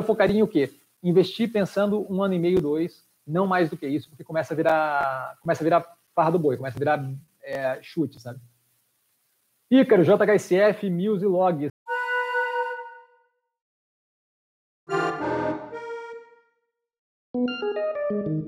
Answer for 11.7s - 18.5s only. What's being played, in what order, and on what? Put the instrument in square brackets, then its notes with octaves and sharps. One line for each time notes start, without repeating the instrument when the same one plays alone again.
[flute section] B4 A#5 F#6
[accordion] D3 E3 F4 G4 F6
E2 B2 F3 G#3 D4 D#4
A#4
[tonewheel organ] B3
F6
G#4
D#5
D5
G#3
D#3